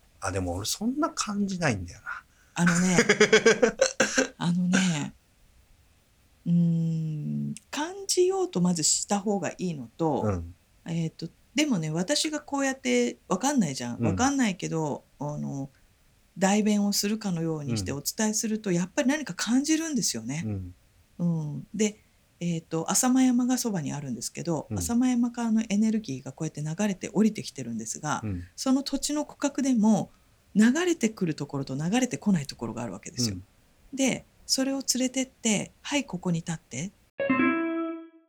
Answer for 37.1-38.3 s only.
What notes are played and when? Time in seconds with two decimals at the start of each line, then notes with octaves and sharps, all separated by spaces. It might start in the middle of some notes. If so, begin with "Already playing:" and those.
37.20 C#5
37.30 C4
37.39 E4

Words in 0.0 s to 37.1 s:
あでも俺そんな感じないんだよな。あのねあのねうーん感じようとまずした方がいいのと,、うん。えー、とでもね私がこうやって分かんないじゃんうん分かんないけど、あの代弁をするかのようにしてうんお伝えすると、やっぱり何か感じるんですよね。うん。うん、で、えー、と浅間山がそばにあるんですけど、うん浅間山からのエネルギーがこうやって流れて降りてきてるんですが、うん。その土地の区画でも流れてくるところと流れてこないところがあるわけですよ。でそれを連れてって「はいここに立って」